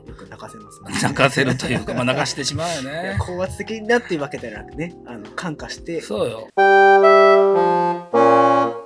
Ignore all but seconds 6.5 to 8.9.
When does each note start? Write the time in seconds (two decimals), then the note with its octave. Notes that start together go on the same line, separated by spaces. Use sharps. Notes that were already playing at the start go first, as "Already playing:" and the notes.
6.58 G3 G5
7.03 E5
7.54 F3
8.14 A#2 A#3 C#4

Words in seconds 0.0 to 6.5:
よく泣かせますね。泣かせるというか、まあ、泣かしてしまうよね。高圧的になっていうわけではなくね、あの感化してそうよ。